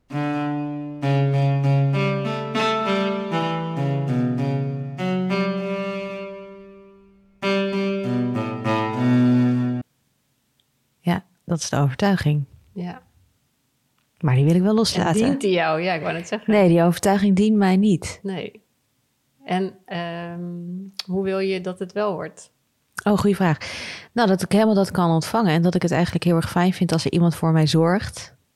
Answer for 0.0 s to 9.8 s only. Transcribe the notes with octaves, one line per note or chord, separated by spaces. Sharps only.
D3
C#3
C#3
C#3
G3
A3
A3
G3
E3
C#3
B2
C#3
F#3
G3
G3
G3
G3
B2
A2
A2
B2